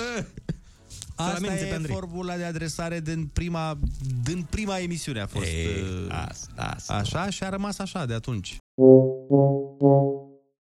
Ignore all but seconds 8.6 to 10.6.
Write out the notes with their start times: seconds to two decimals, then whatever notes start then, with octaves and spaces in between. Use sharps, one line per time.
8.79 C3
9.31 C#3
9.82 C#3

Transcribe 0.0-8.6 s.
să-l Asta amenințe pe e Andrei. formula de adresare din prima, din prima emisiune a fost. Ei, uh, asta, asta. Așa și a rămas așa de atunci.